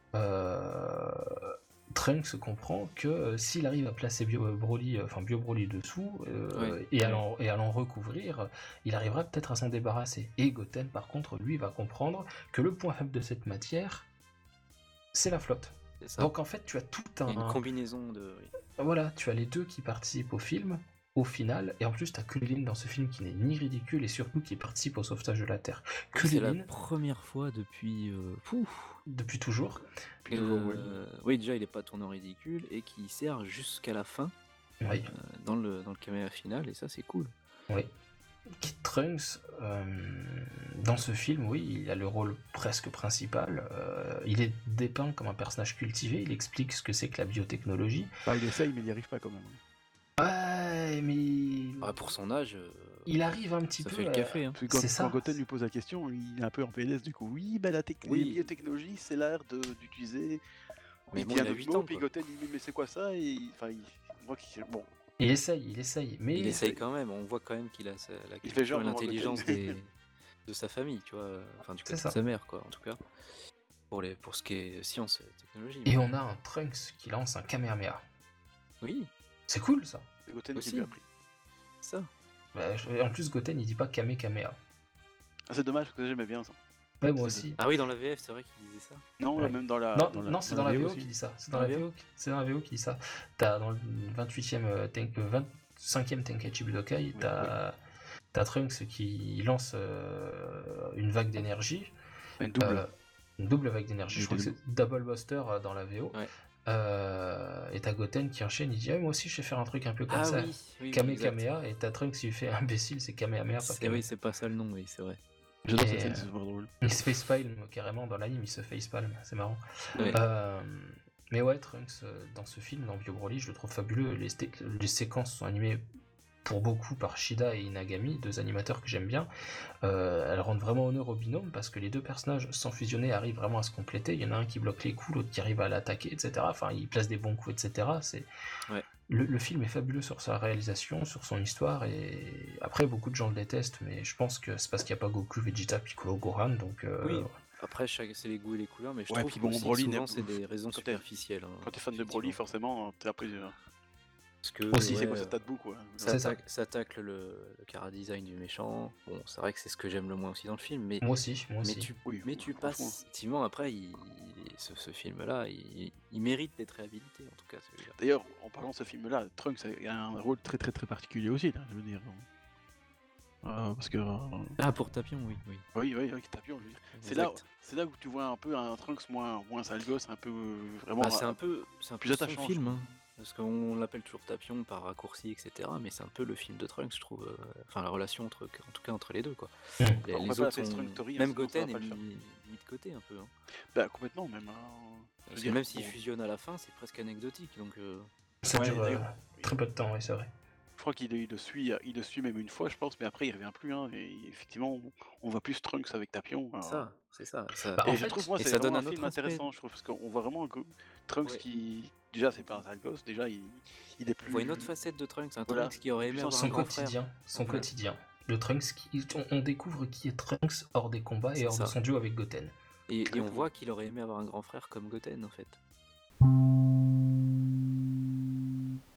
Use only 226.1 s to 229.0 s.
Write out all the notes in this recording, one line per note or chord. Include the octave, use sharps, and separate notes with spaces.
C3 C4